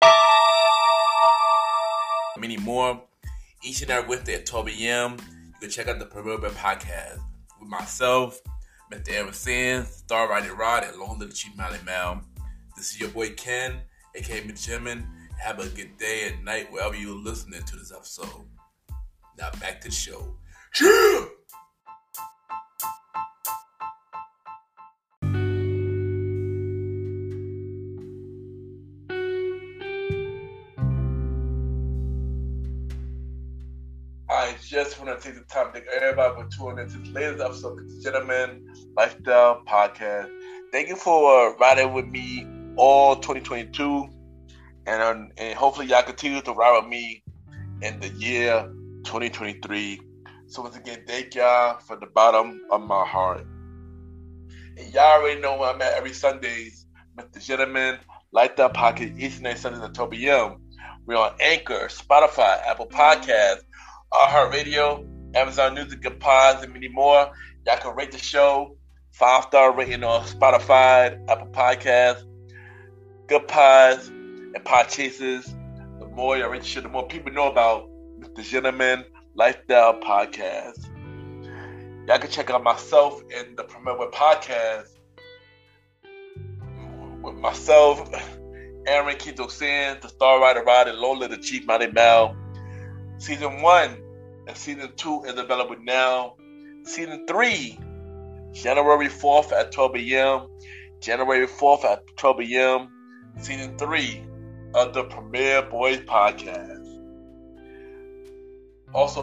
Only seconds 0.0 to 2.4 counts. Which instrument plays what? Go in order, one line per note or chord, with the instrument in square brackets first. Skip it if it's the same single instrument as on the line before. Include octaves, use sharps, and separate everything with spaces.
[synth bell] E5 A5 A#5 D6